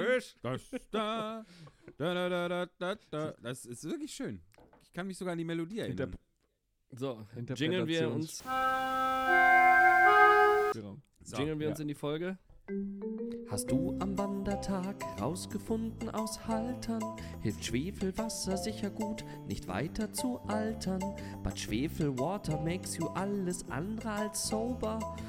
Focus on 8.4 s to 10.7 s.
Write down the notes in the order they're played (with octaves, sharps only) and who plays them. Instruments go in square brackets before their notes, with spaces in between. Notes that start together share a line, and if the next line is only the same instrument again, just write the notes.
[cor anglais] C4
[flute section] F4 F#5 G6
[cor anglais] G#4